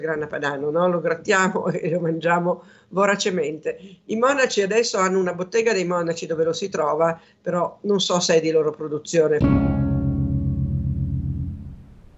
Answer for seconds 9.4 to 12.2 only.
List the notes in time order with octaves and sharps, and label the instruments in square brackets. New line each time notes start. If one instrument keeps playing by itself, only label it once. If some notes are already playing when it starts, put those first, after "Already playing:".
[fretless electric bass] F1 C#2 C#4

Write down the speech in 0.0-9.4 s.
il grana padano, no? lo grattiamo e lo mangiamo voracemente. I monaci adesso hanno una bottega dei monaci dove lo si trova, però non so se è di loro produzione,